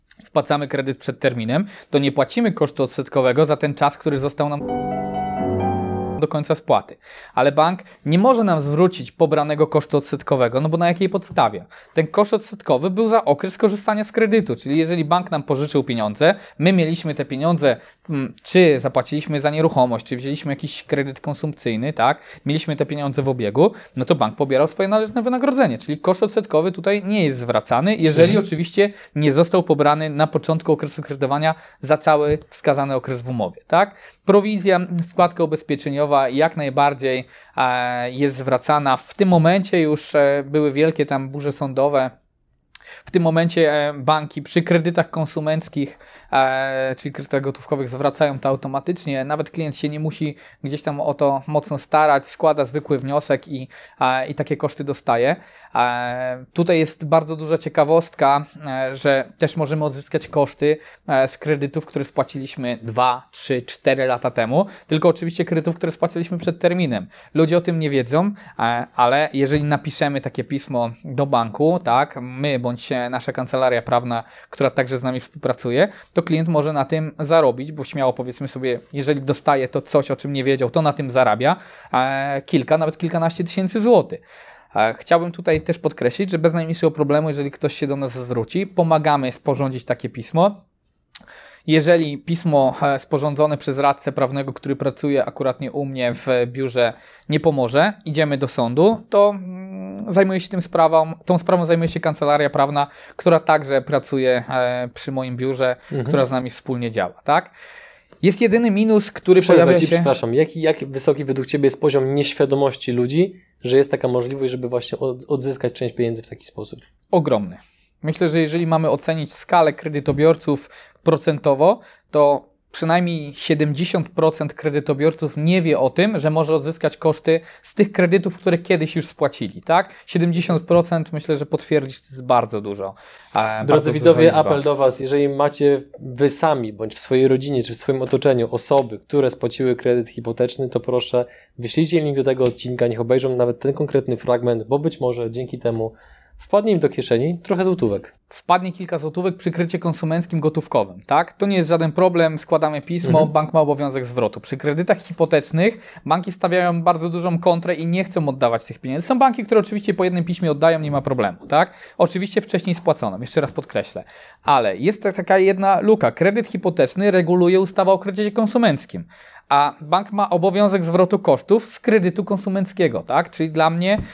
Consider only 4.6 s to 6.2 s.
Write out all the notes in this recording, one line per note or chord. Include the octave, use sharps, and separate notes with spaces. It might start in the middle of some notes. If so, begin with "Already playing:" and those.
Already playing: E2 D3 G3 B3
F#5
E5
F#5
G1 F#2 F#3 A3 E5
G5